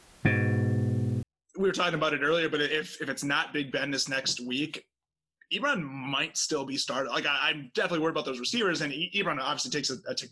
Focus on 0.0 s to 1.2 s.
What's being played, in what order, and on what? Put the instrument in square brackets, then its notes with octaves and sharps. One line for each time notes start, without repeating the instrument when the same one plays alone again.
[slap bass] G#2 B2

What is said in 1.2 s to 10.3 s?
we were talking about it earlier, but if if it's not Big Ben this next week, Ebron might still be started. Like I, I'm definitely worried about those receivers, and Ebron obviously takes a, a tick